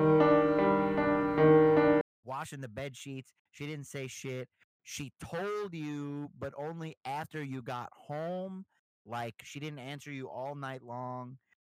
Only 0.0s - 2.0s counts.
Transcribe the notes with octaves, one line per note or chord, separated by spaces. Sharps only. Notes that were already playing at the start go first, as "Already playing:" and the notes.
Already playing: D#3 G3
D4
G3
D4
D#3
D4